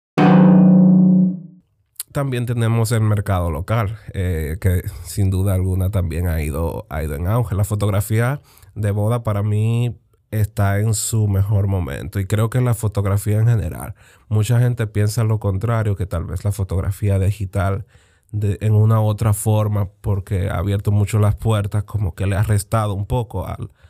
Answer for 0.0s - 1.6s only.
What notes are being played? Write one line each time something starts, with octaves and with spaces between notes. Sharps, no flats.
D#3 F#3 D4 F#4 B4 C5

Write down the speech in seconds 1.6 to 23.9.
también tenemos el mercado local, eh, que sin duda alguna también ha ido, ha ido en auge. La fotografía de boda para mí está en su mejor momento y creo que la fotografía en general, mucha gente piensa lo contrario, que tal vez la fotografía digital de, en una otra forma, porque ha abierto mucho las puertas, como que le ha restado un poco al,